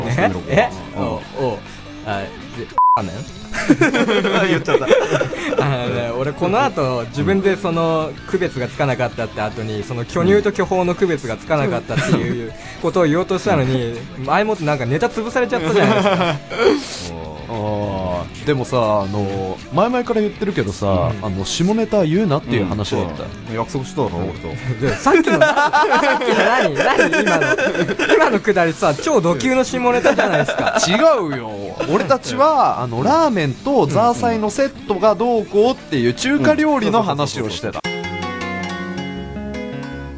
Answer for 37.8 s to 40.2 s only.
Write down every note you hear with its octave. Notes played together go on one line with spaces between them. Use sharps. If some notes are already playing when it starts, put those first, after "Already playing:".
F3 G#4
F#2 G#4
B3 F#4
F#2 F4
F3 G#4
F#4
F#2
C#3 G#4
C#2
G#3
B3 G#4
C#3
B4
C#2